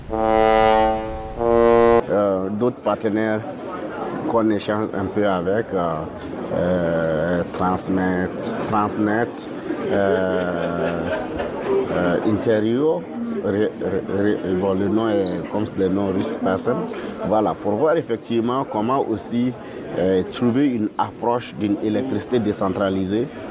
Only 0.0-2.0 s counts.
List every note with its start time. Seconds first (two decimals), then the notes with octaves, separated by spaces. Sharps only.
0.11 A2
1.37 A#2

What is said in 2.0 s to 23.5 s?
d'autres partenaires qu'on échange un peu avec, Transnet, Transnet Interior le nom est comme c'est le nom russe personne. Voilà, pour voir effectivement comment aussi euh, trouver une approche d'une électricité décentralisée,